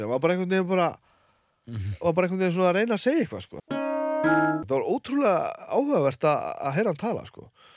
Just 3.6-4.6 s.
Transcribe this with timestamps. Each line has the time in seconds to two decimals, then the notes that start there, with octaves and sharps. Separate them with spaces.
3.71 C#4 D#4
4.24 D#3 E4 G#5 F6 G#6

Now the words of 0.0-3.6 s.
Hann var bara einhvern veginn bara var bara einhvern veginn svona að reyna að segja eitthvað sko.